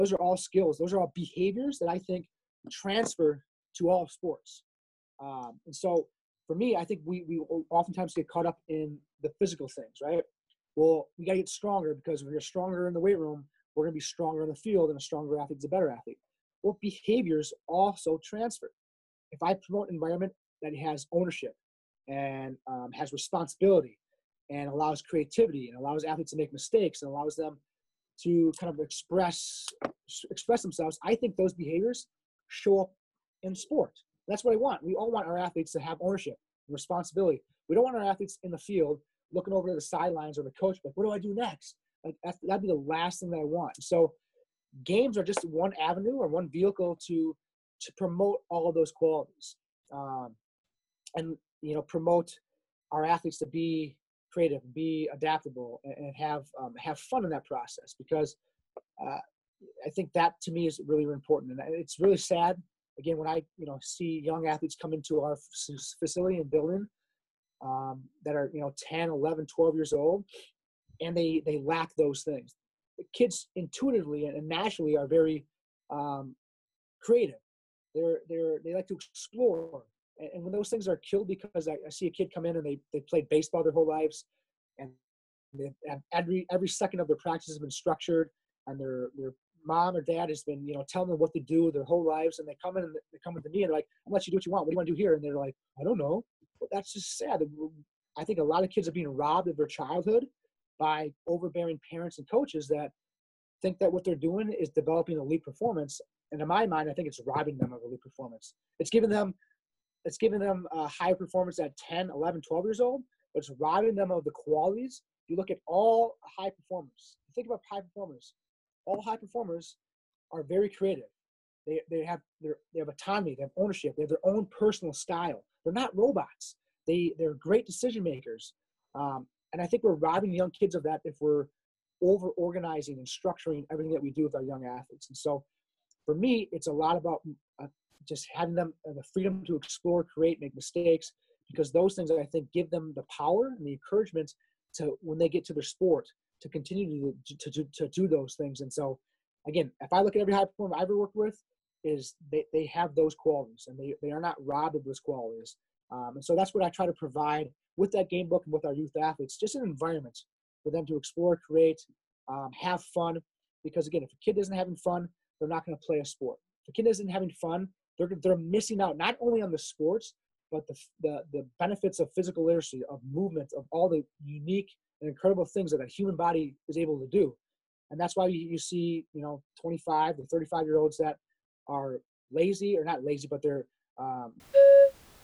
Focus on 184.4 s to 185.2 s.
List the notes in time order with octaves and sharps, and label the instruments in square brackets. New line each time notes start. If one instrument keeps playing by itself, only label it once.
[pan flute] C#5